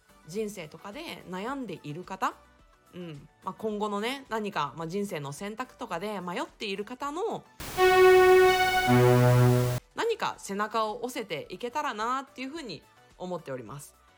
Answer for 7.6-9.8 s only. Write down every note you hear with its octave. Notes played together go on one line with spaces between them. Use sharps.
F#4
F#5
B2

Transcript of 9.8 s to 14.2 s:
何か背中を押せていけたらなっていうふうに思っております。